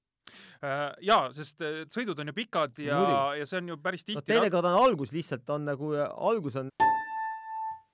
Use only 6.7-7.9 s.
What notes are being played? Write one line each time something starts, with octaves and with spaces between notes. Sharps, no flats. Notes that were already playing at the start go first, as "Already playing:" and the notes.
A5